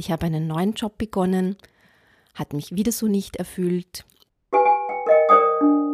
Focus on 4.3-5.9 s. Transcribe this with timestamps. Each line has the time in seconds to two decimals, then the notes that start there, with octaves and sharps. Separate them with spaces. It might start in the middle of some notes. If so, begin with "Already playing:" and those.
4.53 G4 B4 G#5
4.65 G#5
4.89 G5
5.06 A#4 D#5 G5
5.29 A#4 C5 D5 G5 D#6
5.61 D4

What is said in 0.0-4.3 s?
Ich habe einen neuen Job begonnen, hat mich wieder so nicht erfüllt.